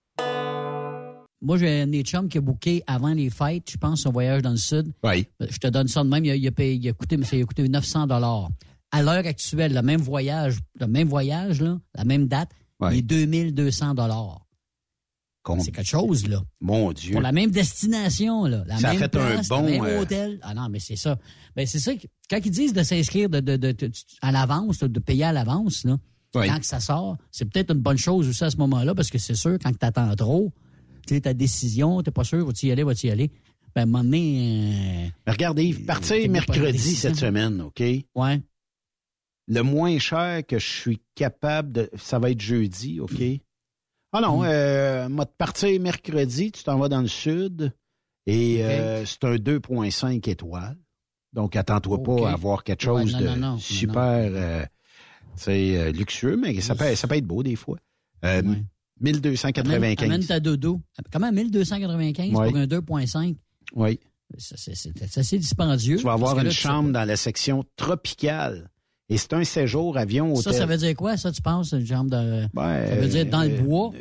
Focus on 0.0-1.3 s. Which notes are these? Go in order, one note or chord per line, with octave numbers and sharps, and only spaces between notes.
D3 B3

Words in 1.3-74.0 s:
moi, j'ai un des chums qui a booké avant les fêtes, je pense, son voyage dans le Sud. Oui. Je te donne ça de même, il a, il a, payé, il a coûté, mais ça il a coûté 900 dollars. À l'heure actuelle, le même voyage, le même voyage, là, la même date, il est 2200 dollars. C'est quelque chose, là. Mon Dieu. Pour la même destination, là. La Ça a même fait place, un bon, le même euh, hôtel. Ah non, mais c'est ça. Ben, c'est ça. que- Quand ils disent de s'inscrire de, de, de, de- à l'avance, de payer à l'avance, là, Oui. quand que ça sort, c'est peut-être une bonne chose aussi à ce moment-là, parce que c'est sûr, quand tu attends trop, tu sais, ta décision, t'es pas sûr, vas-tu y aller, vas-tu y aller? Ben, à un moment donné, euh, Mais Regardez, Yves, partir mercredi cette semaine, OK? Ouais. Le moins cher que je suis capable de... Ça va être jeudi, OK? Ah Mm. non, euh, moi, de partir mercredi, tu t'en vas dans le sud et euh, c'est un 2,5 étoiles. Donc, attends-toi pas à avoir quelque Ouais, chose non, de non, non, super euh, euh, luxueux, mais ça peut, ça peut être beau des fois. Euh, 1295. amène ta dodo. Comment 1295 Ouais. pour un 2.5? Oui. Ça, C'est assez dispendieux. Tu vas avoir une là, chambre dans la section tropicale. Et c'est un séjour avion hôtel. Ça, ça veut dire quoi, ça, tu penses, une de. Ouais, ça veut dire dans le euh, bois?